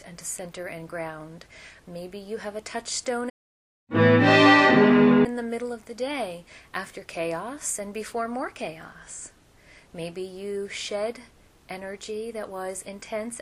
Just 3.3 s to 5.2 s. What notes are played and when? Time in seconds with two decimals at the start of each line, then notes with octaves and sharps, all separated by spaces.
3.92 A2 E3 B3
4.21 D4 G4 C5 D#5 A5
4.72 E2 D#3 G#3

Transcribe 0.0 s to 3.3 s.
and to center and ground. Maybe you have a touchstone